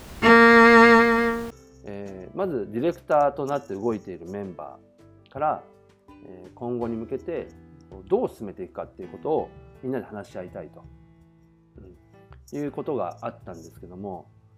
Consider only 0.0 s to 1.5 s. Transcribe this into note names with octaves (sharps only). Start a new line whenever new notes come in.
A#3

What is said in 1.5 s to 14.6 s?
えー、まずディレクターとなって動いているメンバーから、えー、今後に向けてどう進めていくかっていうことをみんなで話し合いたいと、うん、いうことがあったんですけども、